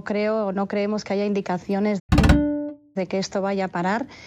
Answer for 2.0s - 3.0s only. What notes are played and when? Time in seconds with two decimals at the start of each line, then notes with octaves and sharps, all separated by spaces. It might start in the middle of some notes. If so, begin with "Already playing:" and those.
2.12 D4
2.18 A3
2.23 C#4
2.29 D4